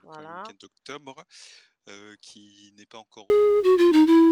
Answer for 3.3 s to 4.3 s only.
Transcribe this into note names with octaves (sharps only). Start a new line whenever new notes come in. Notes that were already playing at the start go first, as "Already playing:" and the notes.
Already playing: G#4
F#4
F4
D#4
E4